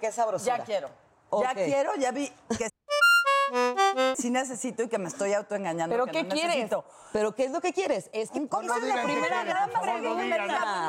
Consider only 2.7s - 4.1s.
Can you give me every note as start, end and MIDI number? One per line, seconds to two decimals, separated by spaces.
2.90 2.99 74
3.01 3.19 89
3.26 3.45 73
3.50 3.68 59
3.77 3.89 67
3.96 4.10 60